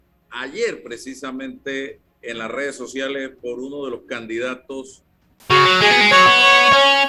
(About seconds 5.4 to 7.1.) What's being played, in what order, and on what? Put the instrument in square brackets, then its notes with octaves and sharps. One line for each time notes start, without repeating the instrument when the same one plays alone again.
[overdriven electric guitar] C#3 [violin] F#4
[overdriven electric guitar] F#3
[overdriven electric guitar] G#3 [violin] G#4
[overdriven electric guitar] B3
G#3
[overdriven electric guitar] F#3 [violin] C#5
[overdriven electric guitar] B3
[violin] C#5
[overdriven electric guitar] C#4